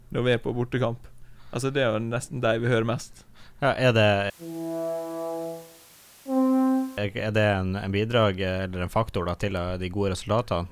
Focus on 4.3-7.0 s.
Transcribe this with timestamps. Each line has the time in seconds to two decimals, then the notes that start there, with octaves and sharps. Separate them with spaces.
4.40 E3
6.27 C4